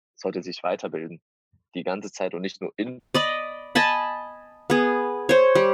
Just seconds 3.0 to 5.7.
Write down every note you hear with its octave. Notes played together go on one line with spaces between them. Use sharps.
D5 D#5 B5
D#5 G#5 A5 B5
B3 G#4
C5 C#5
G3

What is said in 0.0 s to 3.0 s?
sollte sich weiterbilden die ganze Zeit und nicht nur in,